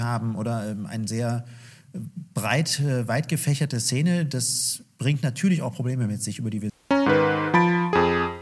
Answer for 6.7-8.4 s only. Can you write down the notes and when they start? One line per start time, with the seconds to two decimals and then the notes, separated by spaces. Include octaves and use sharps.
6.91 C#4 A#5
7.06 G#2 D#3 B4
7.54 F3 A5 B5 A6 D7
7.93 F2 G#4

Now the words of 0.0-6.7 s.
haben oder ähm, eine sehr äh, breit, äh, weit gefächerte Szene, das bringt natürlich auch Probleme mit sich, über die wir